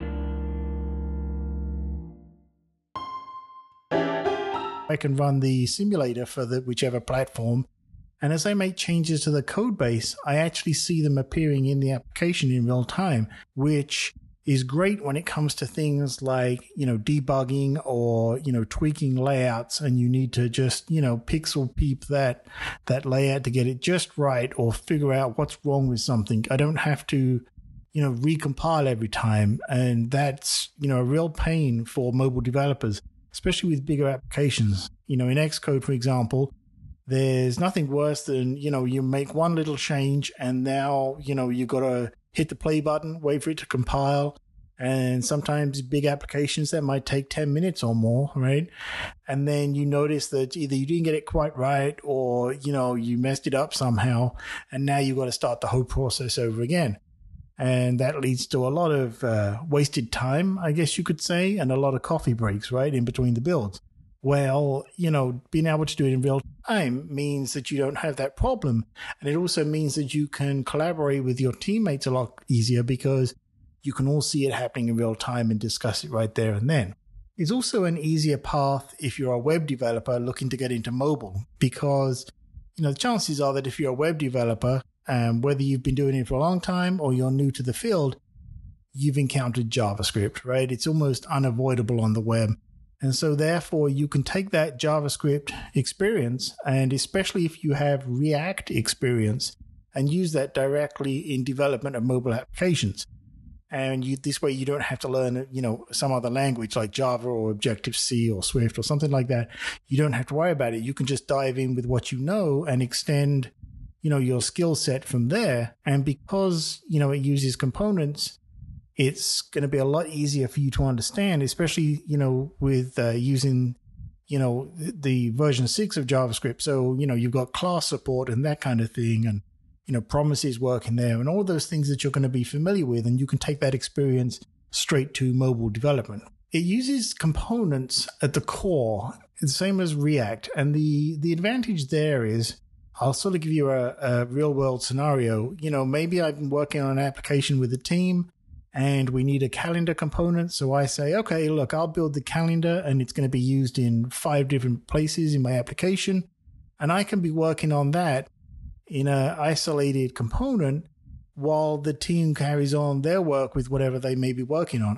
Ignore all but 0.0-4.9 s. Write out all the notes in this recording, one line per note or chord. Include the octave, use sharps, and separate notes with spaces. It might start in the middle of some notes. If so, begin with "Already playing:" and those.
C#2 E3 A#3 D4
C6
E3 C#4 D4 E4 G4
F4 G4 G#5
A5 A#5 E6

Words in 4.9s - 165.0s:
I can run the simulator for the whichever platform. And as I make changes to the code base, I actually see them appearing in the application in real time, which is great when it comes to things like, you know, debugging or, you know, tweaking layouts and you need to just, you know, pixel peep that, that layout to get it just right or figure out what's wrong with something. I don't have to, you know, recompile every time. And that's, you know, a real pain for mobile developers, especially with bigger applications. You know, in Xcode, for example, there's nothing worse than, you know, you make one little change and now, you know, you got to hit the play button, wait for it to compile. And sometimes big applications that might take 10 minutes or more, right? And then you notice that either you didn't get it quite right or, you know, you messed it up somehow. And now you've got to start the whole process over again. And that leads to a lot of uh, wasted time, I guess you could say, and a lot of coffee breaks, right? In between the builds. Well, you know, being able to do it in real time means that you don't have that problem. And it also means that you can collaborate with your teammates a lot easier because you can all see it happening in real time and discuss it right there and then. It's also an easier path if you're a web developer looking to get into mobile because, you know, the chances are that if you're a web developer, um, whether you've been doing it for a long time or you're new to the field, you've encountered JavaScript, right? It's almost unavoidable on the web And so therefore you can take that JavaScript experience and especially if you have React experience and use that directly in development of mobile applications. And you, this way you don't have to learn, you know, some other language like Java or Objective C or Swift or something like that. You don't have to worry about it. You can just dive in with what you know and extend, you know, your skill set from there. And because, you know, it uses components, it's going to be a lot easier for you to understand, especially, you know, with uh, using, you know, the version six of JavaScript. So, you know, you've got class support and that kind of thing. And, you know, promises working there and all those things that you're going to be familiar with. And you can take that experience straight to mobile development. It uses components at the core, the same as React. And the, the advantage there is I'll sort of give you a, a real world scenario. You know, maybe I've been working on an application with a team and we need a calendar component. So I say, okay, look, I'll build the calendar and it's going to be used in five different places in my application. And I can be working on that in a isolated component while the team carries on their work with whatever they may be working on.